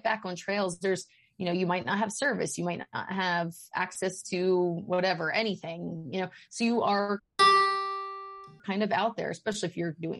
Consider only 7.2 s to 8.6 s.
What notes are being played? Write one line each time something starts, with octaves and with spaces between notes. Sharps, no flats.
G4